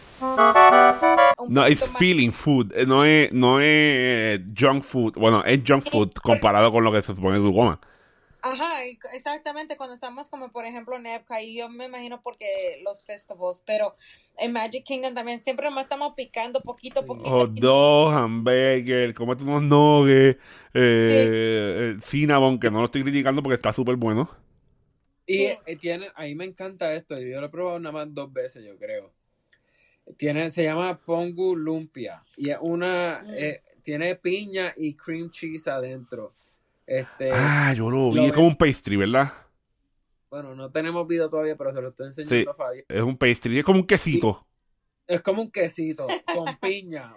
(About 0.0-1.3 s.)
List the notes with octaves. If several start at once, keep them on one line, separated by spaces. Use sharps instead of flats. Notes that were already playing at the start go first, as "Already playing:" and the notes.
C4
A#3 G#4 E5 C#6 F#6
F#4 D5 E5 F#5 A5 C#6
B3 G4 D5 E5 F#5 F#6
E4 D5 F#5
C#5 D5 F5 B5 C#6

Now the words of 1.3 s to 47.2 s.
un No es feeling food, eh, no es, no es junk food. Bueno, es junk food comparado con lo que se supone que tú comas. Ajá, exactamente, cuando estamos como por ejemplo en Epcot, y yo me imagino porque los festivals, pero en Magic Kingdom también siempre nomás estamos picando poquito, poquito. Hot dog, hamburger, comete unos nuggets, eh, eh, cinnamon, que no lo estoy criticando porque está súper bueno. Y eh, tienen, a mí me encanta esto, yo lo he probado nada más dos veces, yo creo. Tiene, se llama Pongu Lumpia y es una, Mm. eh, tiene piña y cream cheese adentro. Este, Ah, yo lo vi, lo es como un pastry, ¿verdad? bueno, no tenemos video todavía, pero se lo estoy enseñando a Fabi. Es un pastry, es como un quesito. Es como un quesito con piña.